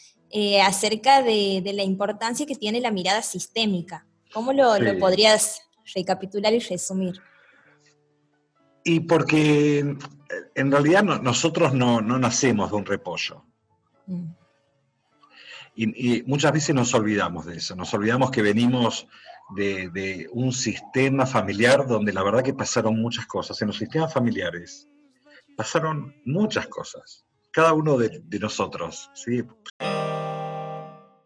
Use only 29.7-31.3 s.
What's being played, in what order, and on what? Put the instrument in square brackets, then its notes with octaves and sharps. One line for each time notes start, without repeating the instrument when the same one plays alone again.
[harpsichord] C3 D#3 G3 D#6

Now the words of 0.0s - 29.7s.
eh, acerca de, la importancia que tiene la mirada sistémica. ¿Cómo lo, podrías recapitular y resumir? Y porque en realidad nosotros no, nacemos de un repollo. Y, muchas veces nos olvidamos de eso, nos olvidamos que venimos de, un sistema familiar donde la verdad que pasaron muchas cosas. En los sistemas familiares pasaron muchas cosas. Cada uno de, nosotros, ¿sí?